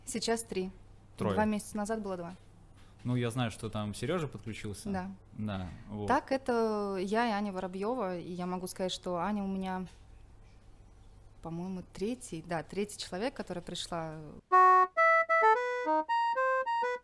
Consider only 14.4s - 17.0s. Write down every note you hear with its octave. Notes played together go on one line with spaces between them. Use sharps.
F#4
E5
E5
A4
B4
D#4
A#5
C5
A#5
B4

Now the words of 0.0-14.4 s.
Сейчас три. Трое. Два месяца назад было два. Ну, я знаю, что там Сережа подключился. Да. Да. Вот. Так, это я и Аня Воробьева, и я могу сказать, что Аня у меня, по-моему, третий, да, третий человек, который пришла